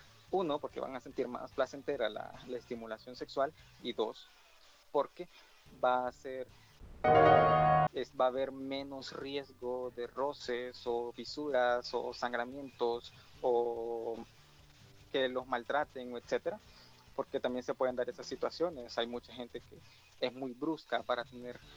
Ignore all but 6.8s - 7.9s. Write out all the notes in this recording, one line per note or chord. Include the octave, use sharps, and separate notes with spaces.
D#2 D#3 A#3 D#5 F#5
C#5 F5
D#5 F#5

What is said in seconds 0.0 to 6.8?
uno, porque van a sentir más placentera la, la estimulación sexual, y dos, porque va a ser